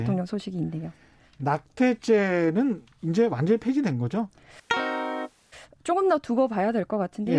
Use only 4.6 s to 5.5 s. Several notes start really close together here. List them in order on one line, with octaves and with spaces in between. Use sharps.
A#4 F#4 C4 D#4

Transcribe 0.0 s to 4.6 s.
대통령 소식이 있네요. 낙태죄는 이제 완전히 폐지된 거죠?